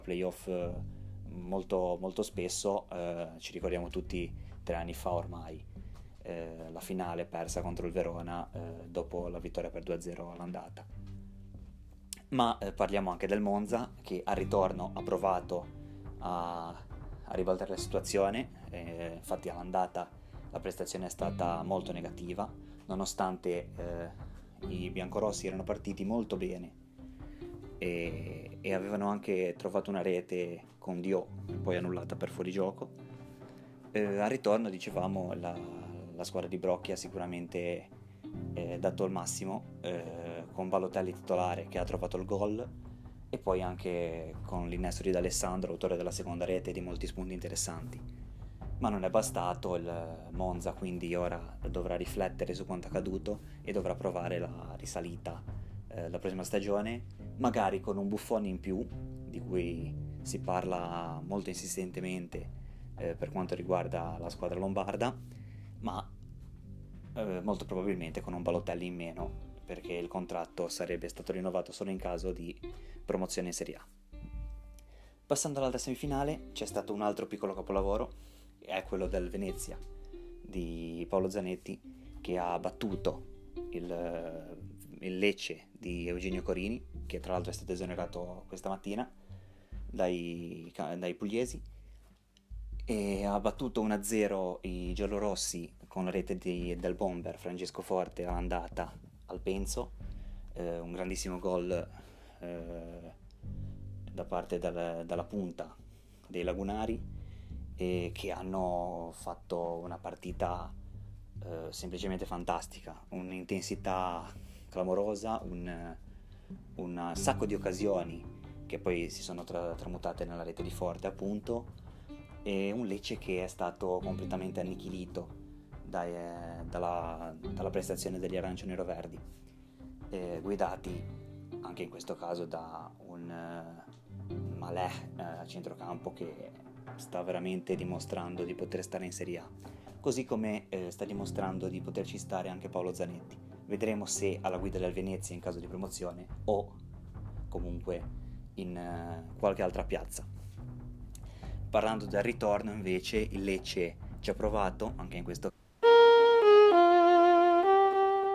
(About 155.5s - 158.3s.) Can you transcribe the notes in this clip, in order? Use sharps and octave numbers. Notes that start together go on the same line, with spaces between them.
A#4
G#4
F4
G4
G4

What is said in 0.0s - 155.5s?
playoff molto, molto spesso. Eh, ci ricordiamo tutti tre anni fa ormai. Eh, la finale persa contro il Verona eh, dopo la vittoria per 2-0 all'andata ma eh, parliamo anche del Monza che al ritorno ha provato a, a ribaltare la situazione, eh, infatti all'andata la prestazione è stata molto negativa, nonostante eh, i biancorossi erano partiti molto bene e, e, avevano anche trovato una rete con Dio, poi annullata per fuorigioco. Eh, al ritorno, dicevamo, la, la squadra di Brocchi ha sicuramente eh, dato il massimo eh, con Balotelli titolare che ha trovato il gol e poi anche con l'innesto di D'Alessandro, autore della seconda rete di molti spunti interessanti. Ma non è bastato, il Monza quindi ora dovrà riflettere su quanto accaduto e dovrà provare la risalita eh, la prossima stagione, magari con un buffone in più, di cui si parla molto insistentemente eh, per quanto riguarda la squadra lombarda, ma eh, molto probabilmente con un Balotelli in meno perché il contratto sarebbe stato rinnovato solo in caso di promozione in Serie A. Passando all'altra semifinale c'è stato un altro piccolo capolavoro, è quello del Venezia di Paolo Zanetti che ha battuto il, il Lecce di Eugenio Corini, che tra l'altro è stato esonerato questa mattina dai, dai pugliesi e ha battuto 1-0 i giallorossi con la rete di, del bomber Francesco Forte andata al Penzo, eh, un grandissimo gol eh, da parte dal, dalla punta dei Lagunari e che hanno fatto una partita eh, semplicemente fantastica, un'intensità clamorosa, un, un, sacco di occasioni che poi si sono tra, tramutate nella rete di Forte appunto e un Lecce che è stato completamente annichilito dai, eh, dalla, dalla, prestazione degli arancioni-roverdi, eh, guidati anche in questo caso da un uh, Malè eh, a centrocampo che sta veramente dimostrando di poter stare in Serie A, così come eh, sta dimostrando di poterci stare anche Paolo Zanetti. Vedremo se alla guida del Venezia in caso di promozione o comunque in uh, qualche altra piazza. Parlando del ritorno invece il Lecce ci ha provato, anche in questo